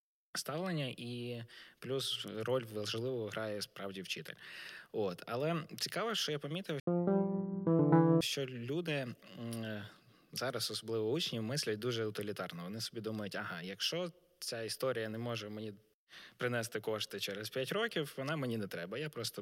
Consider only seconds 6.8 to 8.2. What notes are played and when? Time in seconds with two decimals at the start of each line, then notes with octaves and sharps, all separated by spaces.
6.87 F3
7.07 G3
7.67 E3
7.79 D3
7.92 E3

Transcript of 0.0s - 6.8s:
ставлення, і плюс роль важливу грає справді вчитель. От, але цікаво, що я помітив,